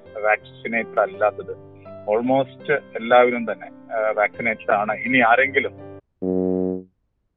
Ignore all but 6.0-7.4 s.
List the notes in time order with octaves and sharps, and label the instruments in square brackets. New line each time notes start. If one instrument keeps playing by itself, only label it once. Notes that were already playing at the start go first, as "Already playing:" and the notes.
[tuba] F#2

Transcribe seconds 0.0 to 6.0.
വാക്സിനേറ്റഡ് അല്ലാത്തത്. ഓൾമോസ്റ്റ് എല്ലാവരും തന്നെ വാക്സിനേറ്റഡ് ആണ്. ഇനി ആരെങ്കിലും